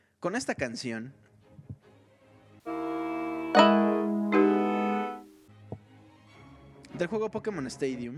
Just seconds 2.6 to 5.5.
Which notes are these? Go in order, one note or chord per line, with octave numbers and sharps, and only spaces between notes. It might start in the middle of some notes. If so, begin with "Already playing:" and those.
D#2 A#3 E4
G#3 A3 E4 G#4 A#4 D#5 F#5
B3 D#4 G4 A4 B4